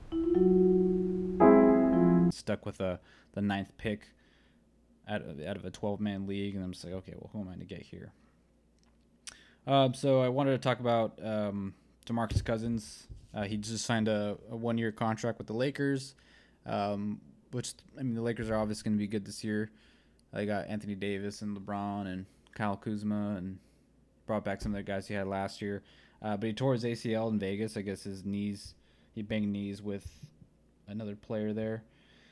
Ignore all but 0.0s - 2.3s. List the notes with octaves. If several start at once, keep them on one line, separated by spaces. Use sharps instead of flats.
E4
F4
F#3 F#4
G#3 C4 E4 G#4
F3 F4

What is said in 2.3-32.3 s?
stuck with the the ninth pick out of, out of a 12 man league, and I'm just like, okay, well, who am I to get here? Um, so I wanted to talk about um, DeMarcus Cousins. Uh, he just signed a, a one year contract with the Lakers, um, which I mean the Lakers are obviously going to be good this year. They got Anthony Davis and LeBron and Kyle Kuzma and brought back some of the guys he had last year. Uh, but he tore his ACL in Vegas. I guess his knees, he banged knees with another player there,